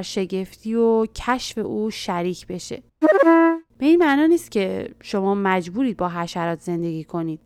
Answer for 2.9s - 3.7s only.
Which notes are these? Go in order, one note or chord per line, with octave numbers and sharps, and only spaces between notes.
D#4
D#5
G4
C#5
E4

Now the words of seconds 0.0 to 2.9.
شگفتی و کشف او شریک بشه.